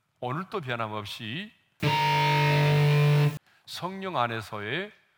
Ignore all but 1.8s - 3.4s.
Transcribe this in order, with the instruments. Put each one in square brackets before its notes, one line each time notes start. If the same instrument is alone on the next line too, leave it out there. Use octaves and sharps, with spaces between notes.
[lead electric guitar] D3 A#5